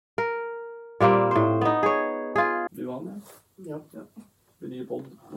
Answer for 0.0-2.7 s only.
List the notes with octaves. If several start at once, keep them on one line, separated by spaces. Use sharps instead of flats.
A#4
A#2 G3 A#3 C4
A2 C5
B3 D#4
G#4 C#5
F4 G#4